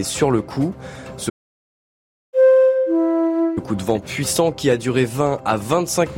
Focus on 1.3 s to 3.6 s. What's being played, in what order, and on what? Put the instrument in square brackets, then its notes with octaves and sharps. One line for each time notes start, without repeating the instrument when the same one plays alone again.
[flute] C5
E4